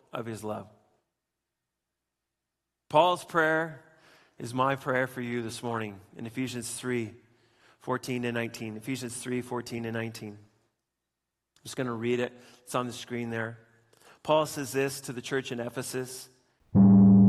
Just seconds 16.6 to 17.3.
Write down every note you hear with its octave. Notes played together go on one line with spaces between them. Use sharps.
A2 G3 D4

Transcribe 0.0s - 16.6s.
of his love? Paul's prayer is my prayer for you this morning in Ephesians 3. 14 and 19. Ephesians 3 14 and 19. I'm just going to read it, it's on the screen there. Paul says this to the church in Ephesus